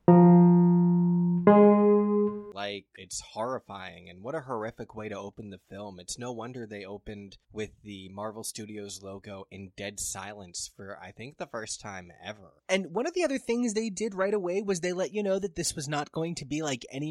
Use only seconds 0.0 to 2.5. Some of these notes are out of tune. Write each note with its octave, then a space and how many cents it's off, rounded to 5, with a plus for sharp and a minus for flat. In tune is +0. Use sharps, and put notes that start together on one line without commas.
F3 +0 A#5 +0
G#3 -15 G#4 +0 C6 -20